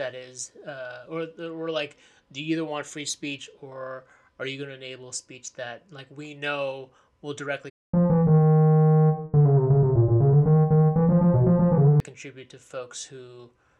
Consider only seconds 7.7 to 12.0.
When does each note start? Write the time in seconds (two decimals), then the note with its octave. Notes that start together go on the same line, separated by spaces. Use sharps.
7.93 F3
8.10 E3
8.27 D#3
9.34 D3
9.45 C#3
9.57 C3
9.70 C#3
9.83 C3
9.95 A#2
10.08 A#2
10.20 C#3
10.32 D3
10.46 D#3
10.70 D#3
10.96 E3
11.09 F3
11.21 F3
11.34 B2
11.46 F3
11.59 F3
11.71 E3
11.78 C#3
11.84 D3